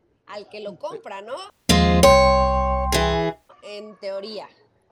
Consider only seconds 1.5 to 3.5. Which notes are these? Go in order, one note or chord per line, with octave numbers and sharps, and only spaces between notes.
D#2 F3 G#3 C4 F4
C2 C#5 G5 C6
E3 G#4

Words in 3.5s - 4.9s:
En teoría.